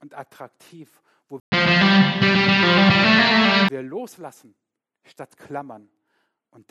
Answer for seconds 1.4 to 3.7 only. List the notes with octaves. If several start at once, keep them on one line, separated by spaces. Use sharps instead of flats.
F3
F3
G3
G3
G3
G3
F3
G3
G3
A3
A#3
A3
G3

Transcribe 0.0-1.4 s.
und attraktiv, wo